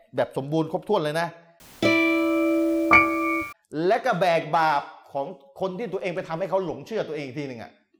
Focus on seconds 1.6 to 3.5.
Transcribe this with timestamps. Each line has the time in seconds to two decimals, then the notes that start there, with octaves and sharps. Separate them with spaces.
1.82 E4 D5
2.91 D6 C#7 D7